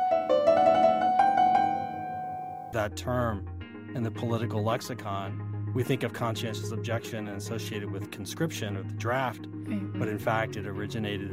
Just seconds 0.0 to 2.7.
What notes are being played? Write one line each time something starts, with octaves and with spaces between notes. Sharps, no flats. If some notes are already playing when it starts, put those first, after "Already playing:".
Already playing: F#5
E5
D5
E5
F#5
E5
F#5
E5
F#5
G5
F#5
G5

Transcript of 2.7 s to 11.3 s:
that term in the political lexicon, we think of conscientious objection and associated with conscription or the draft, but in fact, it originated